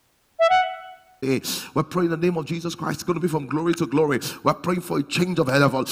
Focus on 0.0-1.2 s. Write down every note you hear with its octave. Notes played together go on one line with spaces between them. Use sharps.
E5
F#5